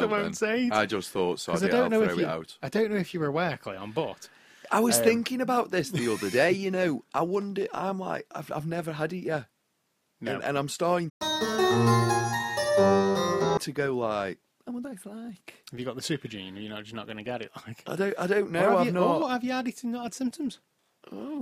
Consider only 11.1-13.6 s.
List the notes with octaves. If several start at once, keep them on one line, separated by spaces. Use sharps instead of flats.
D#4
A3
F#4
A#2
F4
G#5
A#5
D5
G2
F3
E2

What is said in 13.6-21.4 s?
to go like, I wonder if like. have you got the super gene? You're not just not going to get it. Like, I don't. I don't Or know. have I've you, not. Or have you had it and not had symptoms? Oh,